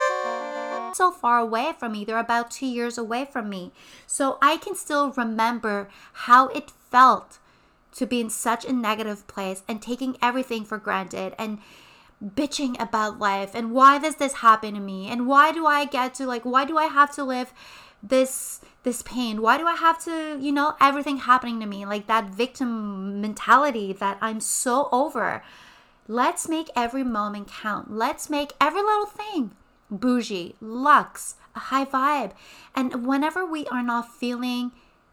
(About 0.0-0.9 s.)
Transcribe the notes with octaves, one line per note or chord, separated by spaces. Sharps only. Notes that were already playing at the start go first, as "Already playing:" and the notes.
Already playing: C5 D5
F#4
A#3
D4
A#3
F#4